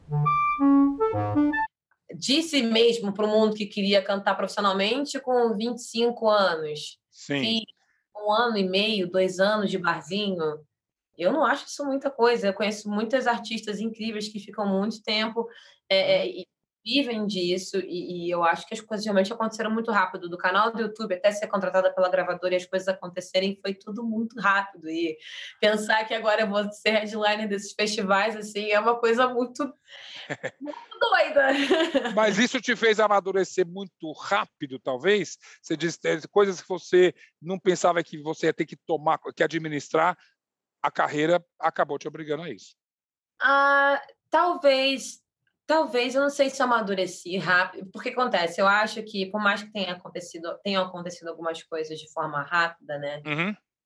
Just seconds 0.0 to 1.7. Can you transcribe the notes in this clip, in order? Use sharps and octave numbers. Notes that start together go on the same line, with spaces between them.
D3
D6
C#4
A4
G#2
D4
A5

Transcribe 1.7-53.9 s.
disse mesmo para o mundo que queria cantar profissionalmente com 25 anos. Sim. Fiz um ano e meio, dois anos de barzinho. Eu não acho isso muita coisa. Eu conheço muitas artistas incríveis que ficam muito tempo é, é, e vivem disso, e, e, eu acho que as coisas realmente aconteceram muito rápido. Do canal do YouTube até ser contratada pela gravadora e as coisas acontecerem, foi tudo muito rápido. E pensar que agora eu vou ser headliner desses festivais, assim, é uma coisa muito, muito doida. Mas isso te fez amadurecer muito rápido, talvez? Você disse coisas que você não pensava que você ia ter que tomar, que administrar, a carreira acabou te obrigando a isso. Ah, talvez, talvez, eu não sei se eu amadureci rápido, porque acontece, eu acho que, por mais que tenha acontecido, tenham acontecido algumas coisas de forma rápida, né, uhum.